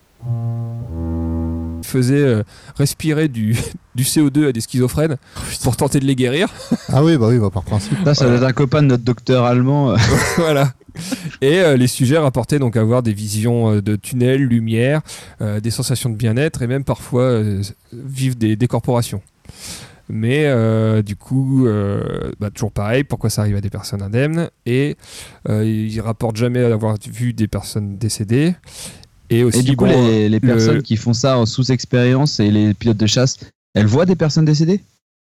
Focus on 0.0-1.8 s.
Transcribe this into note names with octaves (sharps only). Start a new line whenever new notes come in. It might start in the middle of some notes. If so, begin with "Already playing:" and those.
A#2
E2